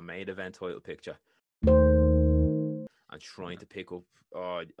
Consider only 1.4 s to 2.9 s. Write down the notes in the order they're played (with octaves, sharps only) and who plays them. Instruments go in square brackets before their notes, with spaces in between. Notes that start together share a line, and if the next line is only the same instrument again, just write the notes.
[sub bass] D#2 [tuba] D#3 [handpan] A3 C5